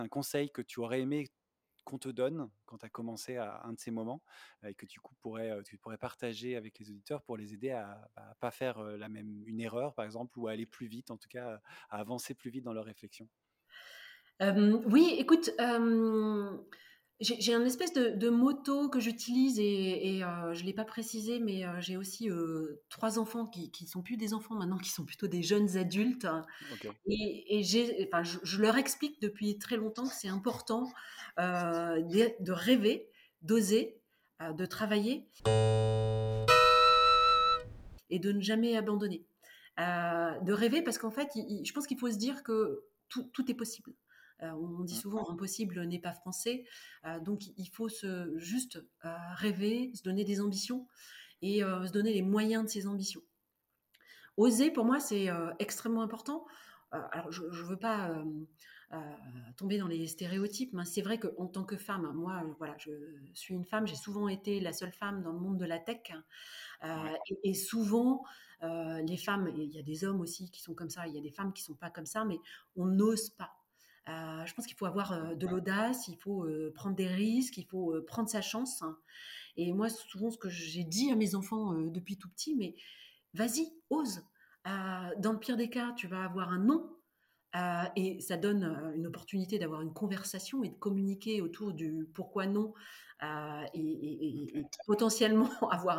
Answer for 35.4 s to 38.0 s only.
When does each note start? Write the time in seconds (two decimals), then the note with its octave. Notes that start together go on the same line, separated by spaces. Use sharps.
35.46 A2
36.48 B4 D#5 E6